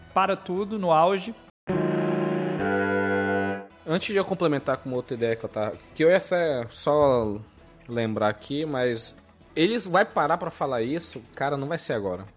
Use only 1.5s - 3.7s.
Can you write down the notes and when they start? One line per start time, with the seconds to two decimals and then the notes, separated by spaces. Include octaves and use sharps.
1.69 D#3 F#3 G#3 F4
2.59 G2 A4 B4 F5